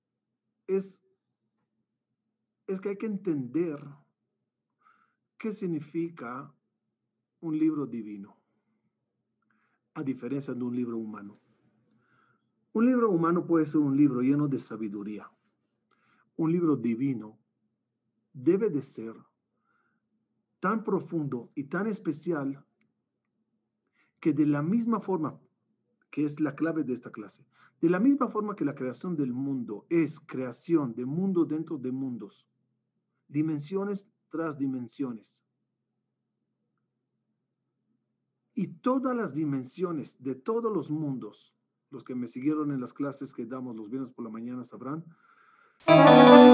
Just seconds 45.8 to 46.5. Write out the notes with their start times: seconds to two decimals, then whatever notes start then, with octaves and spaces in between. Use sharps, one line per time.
45.88 D#3 E4
45.97 C#4
46.03 D4
46.07 B3
46.17 C#4
46.27 B3 D4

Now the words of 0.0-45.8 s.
es, es que hay que entender qué significa un libro divino, a diferencia de un libro humano. Un libro humano puede ser un libro lleno de sabiduría. Un libro divino debe de ser tan profundo y tan especial que de la misma forma, que es la clave de esta clase, de la misma forma que la creación del mundo es creación de mundo dentro de mundos, dimensiones tras dimensiones. Y todas las dimensiones de todos los mundos, los que me siguieron en las clases que damos los viernes por la mañana sabrán,